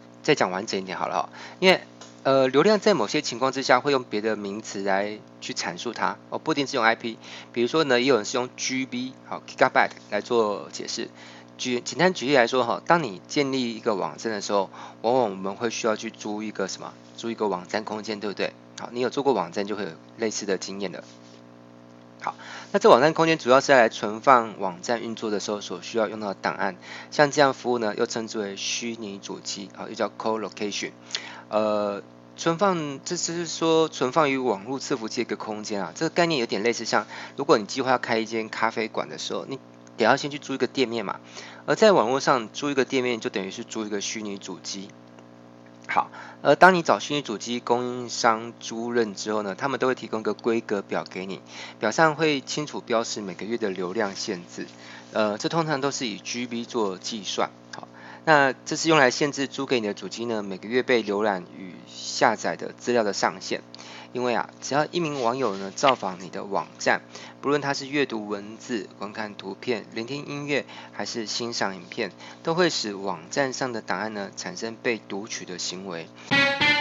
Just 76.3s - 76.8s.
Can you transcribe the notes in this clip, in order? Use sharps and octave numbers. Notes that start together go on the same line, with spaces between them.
C#4
D4